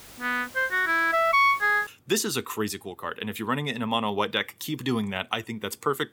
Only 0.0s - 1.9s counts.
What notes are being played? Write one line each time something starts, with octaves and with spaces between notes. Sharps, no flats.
B3
C5
F#4
E4
E5
C#6
G#4